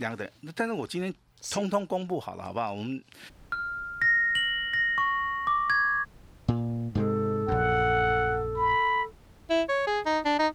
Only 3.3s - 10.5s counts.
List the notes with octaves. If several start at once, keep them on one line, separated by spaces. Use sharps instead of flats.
F6
A#6
F#7
A#6
C#6
D6
G#6
A#2
G#2 C3 G#3 A4
A#1 F#2 F#5
B5
E4
C#5
G#4
D#4
D4
D#4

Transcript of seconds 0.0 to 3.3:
两个等，但是我今天。通通公布好了，好不好？我们